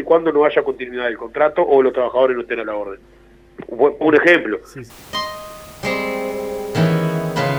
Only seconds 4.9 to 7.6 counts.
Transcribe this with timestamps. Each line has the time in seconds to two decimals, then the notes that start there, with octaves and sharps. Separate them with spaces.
5.13 D#5 C6
5.83 G3 G#3 C4
6.75 D#3 E3 B3 C#4 E4
7.36 C#3 B3 F4 B4 A5 B5